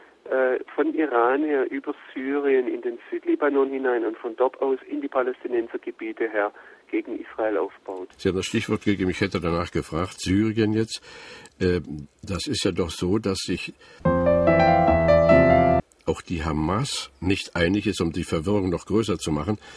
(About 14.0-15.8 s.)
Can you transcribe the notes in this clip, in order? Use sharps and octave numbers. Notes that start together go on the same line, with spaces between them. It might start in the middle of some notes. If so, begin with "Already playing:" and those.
F2 C5
D5
E3 E5
G5
F5
E2 E5
D5
C3 F3 E5
F5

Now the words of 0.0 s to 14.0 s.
äh, von Iran her über Syrien in den Südlibanon hinein und von dort aus in die Palästinensergebiete her gegen Israel aufbaut. Sie haben das Stichwort gegeben, ich hätte danach gefragt, Syrien jetzt. Äh, das ist ja doch so, dass sich